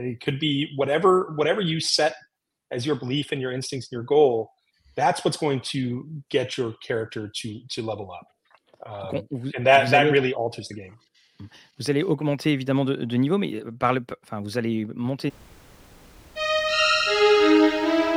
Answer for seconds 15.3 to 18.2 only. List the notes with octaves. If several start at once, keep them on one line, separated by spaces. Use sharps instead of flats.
D#5
D#5 E6 F6
G#4
D#4
E4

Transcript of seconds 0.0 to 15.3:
It could be whatever whatever you set as your belief and your instincts and your goal that's what's going to get your character to to level up um, vous- and that that allez- really alters the game Vous allez augmenter évidemment de, de niveau, mais euh, par le, enfin, vous allez monter